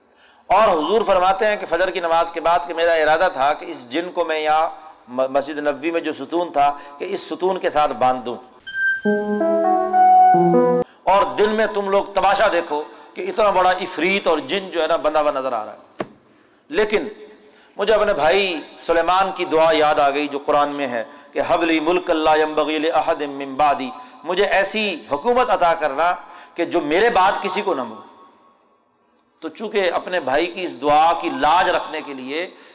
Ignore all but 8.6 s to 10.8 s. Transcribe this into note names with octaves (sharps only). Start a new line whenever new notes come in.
G6
G#3
E4
F#4
F#5
F3
B3